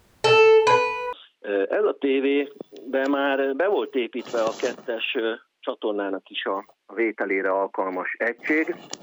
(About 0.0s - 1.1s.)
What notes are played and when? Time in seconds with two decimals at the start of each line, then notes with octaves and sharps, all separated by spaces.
0.24 A4
0.67 B4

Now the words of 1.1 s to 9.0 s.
Ez a tévébe már be volt építve a kettes csatornának is a vételére alkalmas egység,